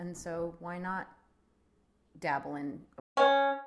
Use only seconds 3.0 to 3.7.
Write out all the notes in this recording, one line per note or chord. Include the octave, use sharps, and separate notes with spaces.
C#4